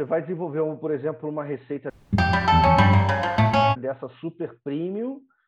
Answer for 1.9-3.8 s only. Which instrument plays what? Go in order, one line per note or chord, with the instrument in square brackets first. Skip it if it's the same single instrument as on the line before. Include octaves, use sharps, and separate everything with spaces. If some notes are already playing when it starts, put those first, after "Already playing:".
[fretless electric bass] G2
[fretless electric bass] F2 [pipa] G4
[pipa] G3
[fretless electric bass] E2 [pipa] A4
[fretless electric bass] F2 [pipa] C#4
[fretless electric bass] G2 [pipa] G3
[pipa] A#3
C#3
F3
[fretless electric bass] A2 [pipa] A3
[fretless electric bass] A2 [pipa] C#4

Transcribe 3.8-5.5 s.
dessa super premium